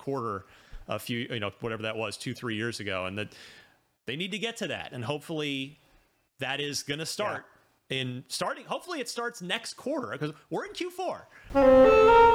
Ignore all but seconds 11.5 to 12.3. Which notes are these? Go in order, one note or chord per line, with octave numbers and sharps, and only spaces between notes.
C#4
C4
A4
A#4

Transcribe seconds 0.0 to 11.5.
quarter, a few, you know, whatever that was, two three years ago, and that they need to get to that, and hopefully that is going to start in starting. Hopefully, it starts next quarter because we're in Q4,